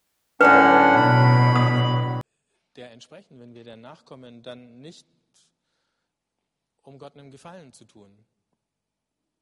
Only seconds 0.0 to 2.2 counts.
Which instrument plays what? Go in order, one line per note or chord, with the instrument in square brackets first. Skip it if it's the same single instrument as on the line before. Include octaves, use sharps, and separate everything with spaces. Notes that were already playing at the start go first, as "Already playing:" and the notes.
[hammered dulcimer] A2 D3 F#3 [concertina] C#4 D4 F#5 [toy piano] B4
[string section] B2 [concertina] B5
[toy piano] D#6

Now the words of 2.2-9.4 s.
der entsprechen, wenn wir der nachkommen, dann nicht um Gott einen Gefallen zu tun,